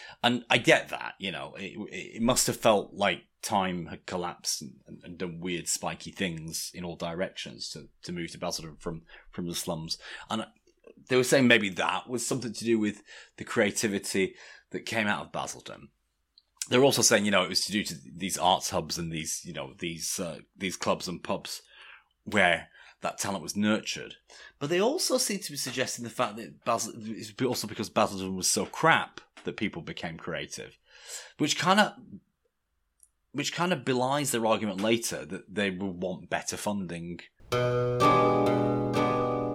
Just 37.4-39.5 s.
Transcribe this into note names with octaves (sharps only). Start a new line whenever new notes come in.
B2
G#3 B3 D4 G4
B2
G#3 B3 D4 G4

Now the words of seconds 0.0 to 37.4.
And I get that, you know, it, it must have felt like time had collapsed and, and, and done weird spiky things in all directions to, to move to Basildon from, from the slums. And uh, they were saying maybe that was something to do with the creativity that came out of Basildon. They're also saying, you know, it was to do to these arts hubs and these, you know, these uh, these clubs and pubs where that talent was nurtured. But they also seem to be suggesting the fact that Basel it's also because Basildon was so crap that people became creative, which kind of which kind of belies their argument later that they will want better funding